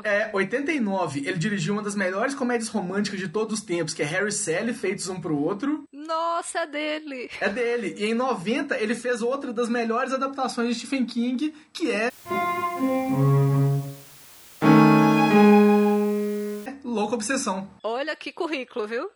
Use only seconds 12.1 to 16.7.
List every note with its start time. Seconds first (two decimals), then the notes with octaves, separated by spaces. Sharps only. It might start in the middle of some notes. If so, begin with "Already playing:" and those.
12.27 F4
12.77 C4
13.12 C#3
14.62 D#3 A3 C#4 G#5
15.30 G#3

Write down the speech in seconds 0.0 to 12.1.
É, 89 ele dirigiu uma das melhores comédias românticas de todos os tempos, que é Harry e Sally, feitos um pro outro. Nossa, é dele. É dele. E em 90 ele fez outra das melhores adaptações de Stephen King, que é